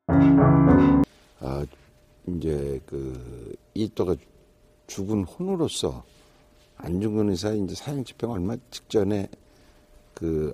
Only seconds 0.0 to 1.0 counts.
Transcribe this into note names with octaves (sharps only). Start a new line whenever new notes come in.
C#2 C#3 E3
C#2 C#3 E3
D2 C#3 F#3 B3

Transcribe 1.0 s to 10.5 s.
아 이제 그 이또가 죽은 혼으로서 안중근 의사 이제 사형 집행 얼마 직전에 그